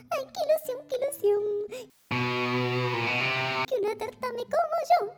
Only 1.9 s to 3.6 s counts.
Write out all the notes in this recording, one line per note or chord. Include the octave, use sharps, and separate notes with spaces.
B2
A#2
B2
C3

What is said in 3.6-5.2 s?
¡Que una tarta me como yo!